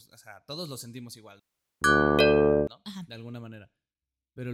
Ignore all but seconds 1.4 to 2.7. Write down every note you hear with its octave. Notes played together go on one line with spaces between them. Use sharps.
D2 D6 F#6 G#6
A4 D5